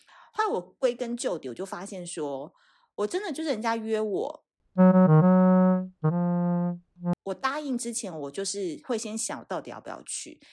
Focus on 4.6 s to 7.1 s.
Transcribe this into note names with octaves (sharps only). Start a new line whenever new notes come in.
F#3
F#3
D#3
F#3
D#3
F3
F3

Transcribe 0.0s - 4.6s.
后来我归根究底，我就发现说，我真的就是人家约我，